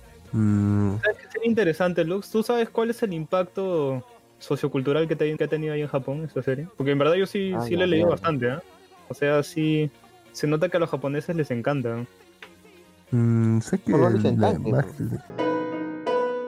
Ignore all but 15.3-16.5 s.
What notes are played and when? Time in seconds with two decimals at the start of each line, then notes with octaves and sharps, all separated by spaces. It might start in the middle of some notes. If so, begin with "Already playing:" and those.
Already playing: B2 G#4
15.38 D#4 B4
15.72 D#4
16.06 B3 B4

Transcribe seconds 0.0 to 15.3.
Mm, ¿Sabes qué sería interesante, Lux? ¿Tú sabes cuál es el impacto sociocultural que, te- que ha tenido ahí en Japón esta serie? Porque en verdad yo sí, Ah, sí la le he leído bastante, ¿ah? O sea, sí se nota que a los japoneses les encanta. mm, sé que No lo dicen la- tanto, más-